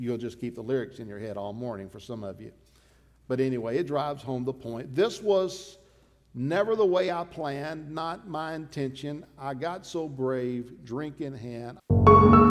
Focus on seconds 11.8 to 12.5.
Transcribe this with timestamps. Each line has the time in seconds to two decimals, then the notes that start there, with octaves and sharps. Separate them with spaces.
11.90 F#1
12.07 G#3 C#6
12.25 D#2
12.33 E6